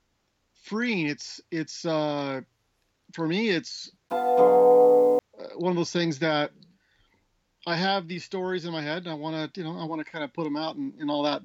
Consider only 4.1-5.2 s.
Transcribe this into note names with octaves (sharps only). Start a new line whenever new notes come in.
B3 F4 A5
B2 D3 F#3 G#4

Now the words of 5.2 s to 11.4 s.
uh, one of those things that I have these stories in my head and I want to, you know, I want to kind of put them out and, and all that.